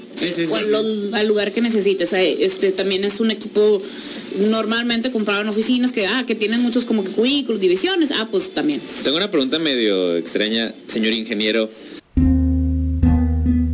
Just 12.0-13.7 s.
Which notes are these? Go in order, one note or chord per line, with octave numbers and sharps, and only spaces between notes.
D#2 C4
D#2 B3
B3